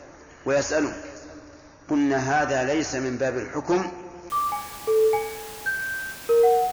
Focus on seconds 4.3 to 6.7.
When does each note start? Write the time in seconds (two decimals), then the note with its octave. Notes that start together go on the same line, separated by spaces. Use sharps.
4.32 D6
4.52 G#5
4.87 A4
5.13 G#5
5.66 G6
6.29 A#4
6.43 F#5